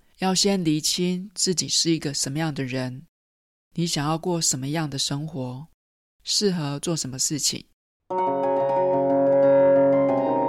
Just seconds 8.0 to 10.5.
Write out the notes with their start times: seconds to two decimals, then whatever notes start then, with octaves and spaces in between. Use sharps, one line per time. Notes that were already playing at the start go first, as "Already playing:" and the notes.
8.10 F#3
8.18 F#5
8.27 C#3
8.43 F#3 G#5
8.56 C#3 A#5
8.69 G#5
8.76 F#3
8.93 C#3
9.10 C#3
9.26 C#3
9.32 G#5
9.42 C#3 A#5
9.59 F#3
9.76 C#3
9.92 G#3 C6
10.08 C3 G#5
10.17 A#5
10.26 D#3